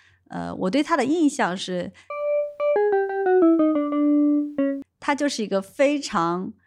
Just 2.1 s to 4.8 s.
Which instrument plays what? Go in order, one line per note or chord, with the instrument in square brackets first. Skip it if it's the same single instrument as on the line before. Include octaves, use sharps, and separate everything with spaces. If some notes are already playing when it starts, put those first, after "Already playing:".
Already playing: [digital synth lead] D5
D5
G#4
G4
G4
F#4
E4
D#4
D4
D4
C#4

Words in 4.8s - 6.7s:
他就是一个非常